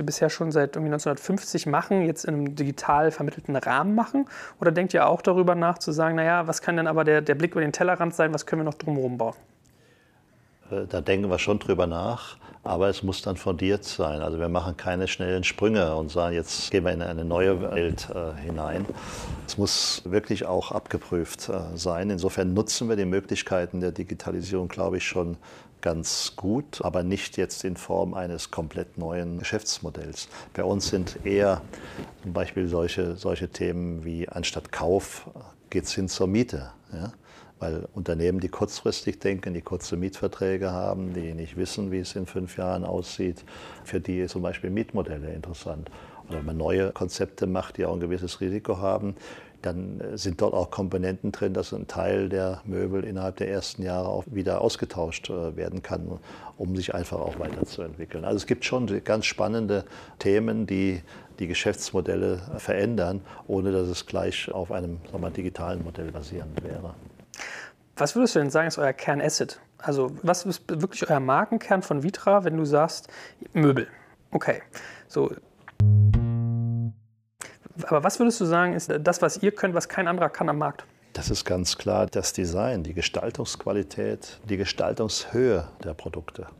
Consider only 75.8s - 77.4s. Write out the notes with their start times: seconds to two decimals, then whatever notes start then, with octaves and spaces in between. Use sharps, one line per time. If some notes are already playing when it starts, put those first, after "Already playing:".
Already playing: G#2
76.13 A#2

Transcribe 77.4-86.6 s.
aber was würdest du sagen, ist das, was ihr könnt, was kein anderer kann am Markt? Das ist ganz klar das Design, die Gestaltungsqualität, die Gestaltungshöhe der Produkte.